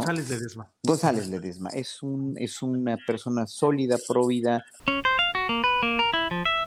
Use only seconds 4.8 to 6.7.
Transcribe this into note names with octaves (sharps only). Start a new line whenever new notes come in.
C#4
C5
F5
F#4
A#3
B4
A#3
A#4
E4
F3
E5